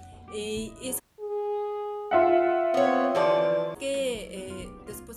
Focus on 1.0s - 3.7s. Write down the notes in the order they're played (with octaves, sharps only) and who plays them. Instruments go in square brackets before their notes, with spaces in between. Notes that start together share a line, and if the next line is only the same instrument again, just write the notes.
[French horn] G#4
[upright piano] F4 E5 F#5
[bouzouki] B3 C#5 [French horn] C4
[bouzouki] D3 F3 D5 [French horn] E3